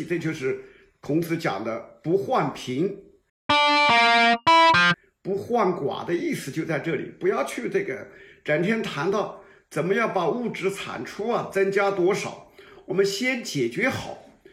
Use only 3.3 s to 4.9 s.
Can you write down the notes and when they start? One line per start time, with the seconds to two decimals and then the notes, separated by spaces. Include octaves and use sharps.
3.50 D4
3.90 A#3
4.47 E4
4.74 F3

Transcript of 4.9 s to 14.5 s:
不患寡”的意思，就在这里。不要去这个整天谈到怎么样把物质产出啊增加多少，我们先解决好